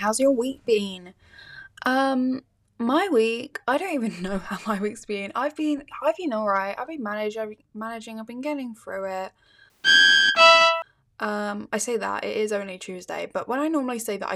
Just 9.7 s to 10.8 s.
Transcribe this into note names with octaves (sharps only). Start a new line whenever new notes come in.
G6 G#6
E5 B5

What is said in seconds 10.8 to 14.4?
Um, I say that it is only Tuesday, but when I normally say that I